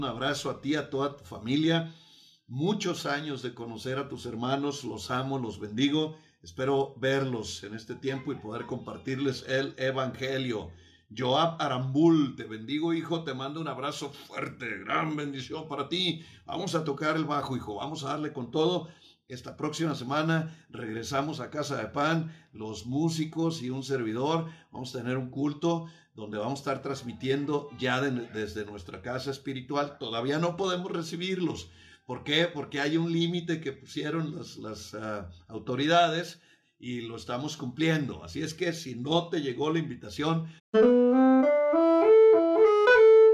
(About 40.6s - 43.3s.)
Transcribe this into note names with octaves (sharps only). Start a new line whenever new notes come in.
A3
B3
C4
D4
E4
A4
E4
A4
G#4
B4
A4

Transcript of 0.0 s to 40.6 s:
un abrazo a ti, a toda tu familia. muchos años de conocer a tus hermanos, los amo, los bendigo. Espero verlos en este tiempo y poder compartirles el Evangelio. Joab Arambul, te bendigo hijo, te mando un abrazo fuerte, gran bendición para ti. Vamos a tocar el bajo hijo, vamos a darle con todo. Esta próxima semana regresamos a Casa de Pan, los músicos y un servidor. Vamos a tener un culto donde vamos a estar transmitiendo ya desde nuestra casa espiritual. Todavía no podemos recibirlos. ¿Por qué? Porque hay un límite que pusieron las, ah, autoridades y lo estamos cumpliendo. Así es que si no te llegó la invitación,